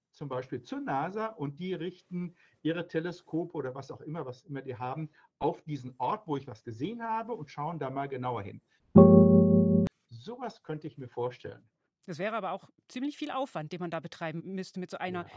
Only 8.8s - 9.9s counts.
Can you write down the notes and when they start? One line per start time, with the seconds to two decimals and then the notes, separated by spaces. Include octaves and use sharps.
8.95 G2 F3 G#3 A#3 G4 C#5